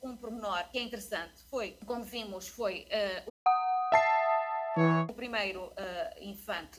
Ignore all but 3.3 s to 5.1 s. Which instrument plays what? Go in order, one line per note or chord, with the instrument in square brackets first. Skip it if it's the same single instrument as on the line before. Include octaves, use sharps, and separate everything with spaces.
[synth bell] F#5 D#6
[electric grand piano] E5 A5 C7
[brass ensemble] E3 C#5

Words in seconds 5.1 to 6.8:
o primeiro uh, infante,